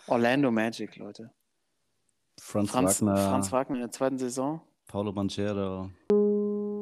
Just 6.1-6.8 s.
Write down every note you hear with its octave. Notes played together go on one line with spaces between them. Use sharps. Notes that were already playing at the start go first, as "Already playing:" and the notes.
Already playing: G#3